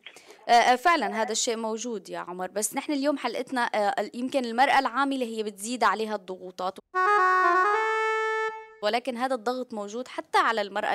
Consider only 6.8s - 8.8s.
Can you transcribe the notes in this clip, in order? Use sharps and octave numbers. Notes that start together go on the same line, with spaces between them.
F#4
G#4
F#4
F4
F#4
G#4
A4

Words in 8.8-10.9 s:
ولكن هذا الضغط موجود حتى على المرأة